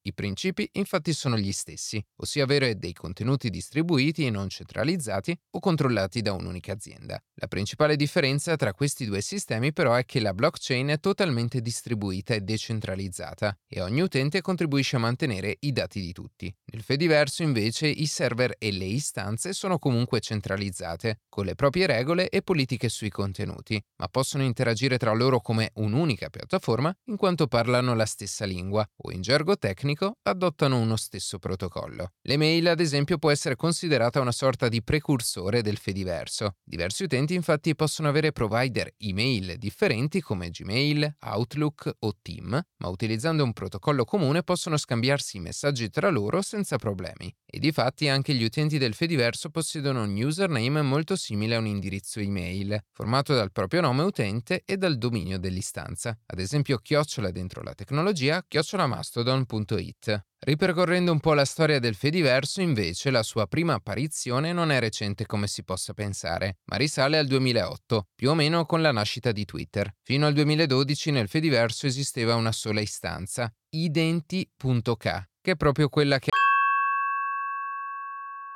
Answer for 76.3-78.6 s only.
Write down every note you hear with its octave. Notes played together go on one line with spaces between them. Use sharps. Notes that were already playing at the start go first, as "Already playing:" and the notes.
C#6 G6 G#6 E7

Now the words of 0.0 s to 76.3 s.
I principi infatti sono gli stessi, ossia avere dei contenuti distribuiti e non centralizzati o controllati da un'unica azienda. La principale differenza tra questi due sistemi però è che la blockchain è totalmente distribuita e decentralizzata e ogni utente contribuisce a mantenere i dati di tutti. Nel Fediverso invece i server e le istanze sono comunque centralizzate, con le proprie regole e politiche sui contenuti, ma possono interagire tra loro come un'unica piattaforma in quanto parlano la stessa lingua o in gergo tecnico tecnico adottano uno stesso protocollo. L'email, ad esempio, può essere considerata una sorta di precursore del Fediverso. Diversi utenti infatti possono avere provider email differenti come Gmail, Outlook o Team, ma utilizzando un protocollo comune possono scambiarsi i messaggi tra loro senza problemi. E di fatti anche gli utenti del Fediverso possiedono un username molto simile a un indirizzo email, formato dal proprio nome utente e dal dominio dell'istanza. Ad esempio chiocciola dentro la tecnologia, chiocciolamastodon.it It. Ripercorrendo un po' la storia del Fediverso, invece, la sua prima apparizione non è recente come si possa pensare, ma risale al 2008, più o meno con la nascita di Twitter. Fino al 2012 nel Fediverso esisteva una sola istanza, identi.k, che è proprio quella che